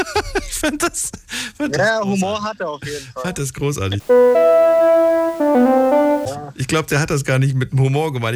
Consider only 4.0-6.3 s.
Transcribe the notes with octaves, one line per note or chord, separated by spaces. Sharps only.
B3
E4
D4
B3
C4
D4